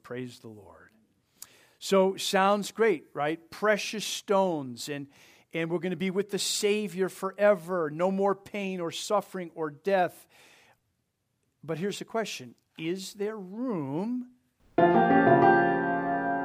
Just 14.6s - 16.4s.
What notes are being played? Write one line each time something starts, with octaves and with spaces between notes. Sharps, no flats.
F3 F4
A#3 G4
C#4 G4
C#3 F4
F3 G4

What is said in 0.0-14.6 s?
Praise the Lord. So, sounds great, right? Precious stones, and, and we're going to be with the Savior forever. No more pain or suffering or death. But here's the question Is there room